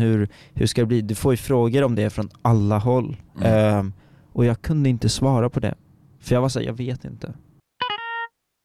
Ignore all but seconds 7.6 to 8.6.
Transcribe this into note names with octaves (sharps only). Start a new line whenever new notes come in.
B4
G#4
A#4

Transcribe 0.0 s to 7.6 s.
Hur, hur ska det bli? Du får ju frågor om det från alla håll. Mm. Ehm, och jag kunde inte svara på det. För jag var såhär, jag vet inte.